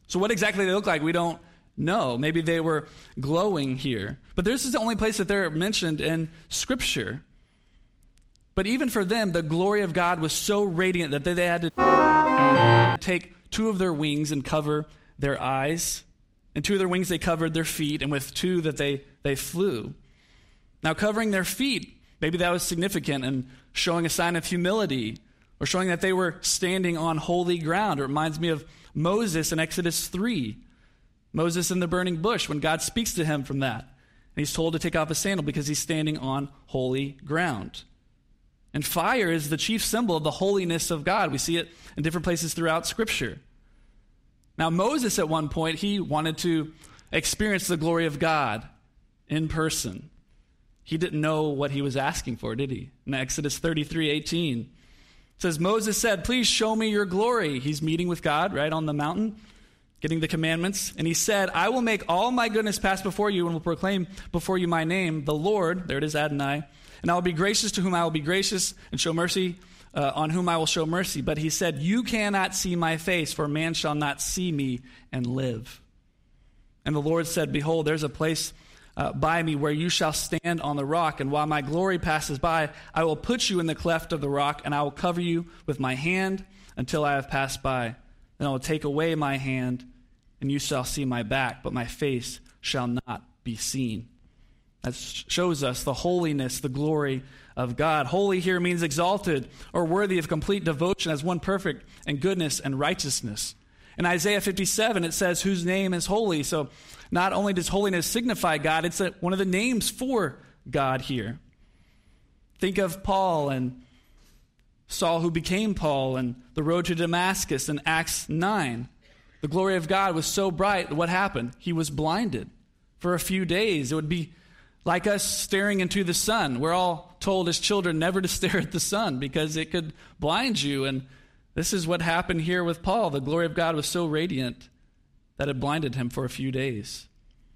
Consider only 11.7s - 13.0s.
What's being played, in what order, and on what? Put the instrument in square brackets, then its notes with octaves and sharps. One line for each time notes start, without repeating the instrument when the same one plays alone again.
[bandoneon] D#2 C4 F#4
D#4
[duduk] C4 [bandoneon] C5
[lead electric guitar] C#3
[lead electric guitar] F#2 A5 [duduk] A#2 [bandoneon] G6